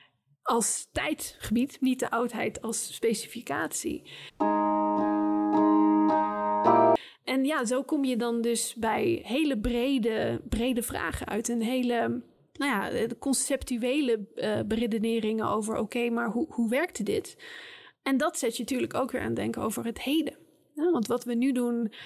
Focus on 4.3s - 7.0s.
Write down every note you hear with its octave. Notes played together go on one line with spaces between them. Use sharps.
G#3 D#4 G#4
G#3 D#4 G#4
G#3 D#4 G#4
G#3 D#4 G#4
A#2 A#3 E4 G4